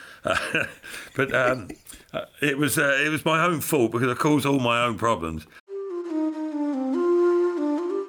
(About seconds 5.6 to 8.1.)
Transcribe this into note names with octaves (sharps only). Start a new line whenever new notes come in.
G4
F4
F4
D#4
D#4
D4
C4
F4
D4
F4
G4